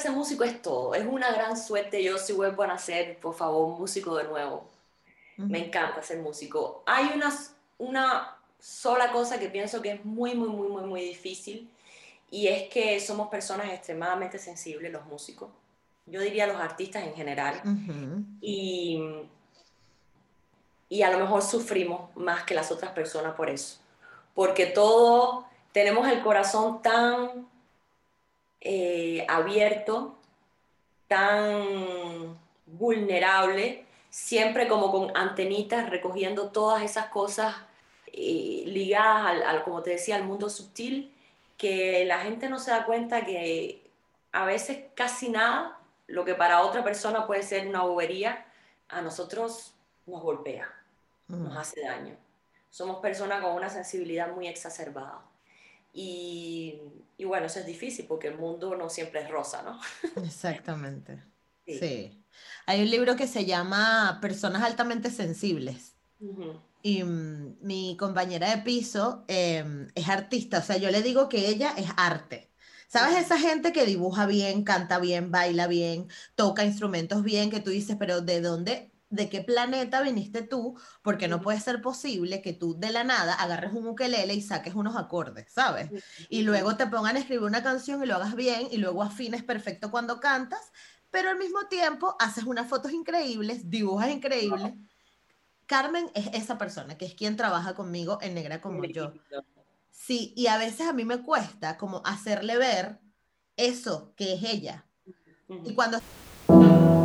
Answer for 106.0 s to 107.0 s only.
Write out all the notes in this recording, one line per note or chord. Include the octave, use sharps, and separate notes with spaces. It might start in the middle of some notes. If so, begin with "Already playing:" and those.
F#2 E3 B3 E4